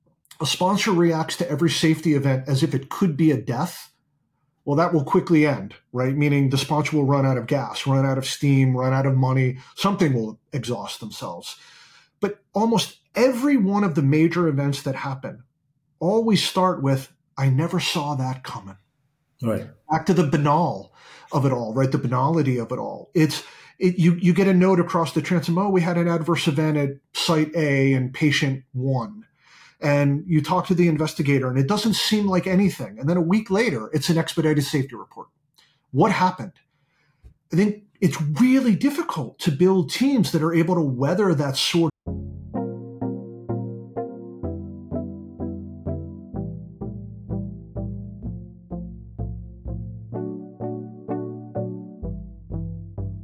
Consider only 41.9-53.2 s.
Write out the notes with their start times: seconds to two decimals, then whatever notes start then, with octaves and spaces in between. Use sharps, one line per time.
42.06 G1 F2 C#3 F3 G#3
42.54 A#2 G3 C4 F4 A#4
43.01 A#2 G3 C4 F4 A#4
43.49 A#2 G3 C4 F4 A#4
43.96 A#2 G3 C4 F4 A#4
44.43 F2 D3 G3 B3 E4
44.91 F2 D3 G3 B3 E4
45.39 F2 D3 G3 B3 E4
45.86 F2 D3 G3 B3 E4
46.33 B1 A2 E3 G3
46.81 B1 A2 E3 G3
47.28 B1 A2 E3 G3
47.75 B1 A2 E3 G3
48.23 B1 A2 F3
48.70 B1 A2 F3
49.19 B1 A2 F3
49.65 B1 A2 F3
50.12 A#2 F#3 A3 D4 F#4
50.60 A#2 F#3 A3 D4 F#4
51.08 A#2 F#3 A3 D4 F#4
51.55 A#2 F#3 A3 D4 F#4
52.02 A1 G2 E3
52.50 A1 G2 E3
52.98 A1 G2 E3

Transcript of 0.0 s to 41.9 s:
a sponsor reacts to every safety event as if it could be a death, well, that will quickly end, right? Meaning the sponsor will run out of gas, run out of steam, run out of money. Something will exhaust themselves. But almost every one of the major events that happen always start with, I never saw that coming. Right. Back to the banal of it all, right? The banality of it all. It's, it, you, you get a note across the transom. Oh, we had an adverse event at site A and patient one and you talk to the investigator and it doesn't seem like anything. And then a week later, it's an expedited safety report. What happened? I think it's really difficult to build teams that are able to weather that sort